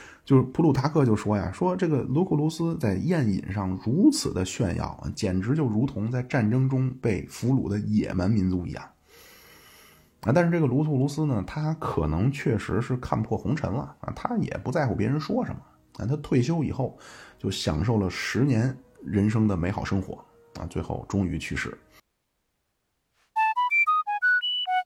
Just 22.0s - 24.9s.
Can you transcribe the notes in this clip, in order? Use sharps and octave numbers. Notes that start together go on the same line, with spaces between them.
A5
B5
D7
D#6
G#5
F#6
F#7
F#5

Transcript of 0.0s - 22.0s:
就是普鲁塔克就说呀：“说这个卢库卢斯在宴饮上如此的炫耀，简直就如同在战争中被俘虏的野蛮民族一样。”啊，但是这个卢库卢斯呢，他可能确实是看破红尘了啊，他也不在乎别人说什么但，他退休以后就享受了十年人生的美好生活啊，最后终于去世，